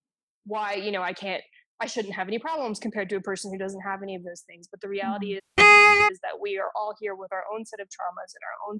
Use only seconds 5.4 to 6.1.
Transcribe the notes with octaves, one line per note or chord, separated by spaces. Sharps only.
G#4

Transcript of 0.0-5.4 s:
why you know i can't i shouldn't have any problems compared to a person who doesn't have any of those things but the reality mm-hmm.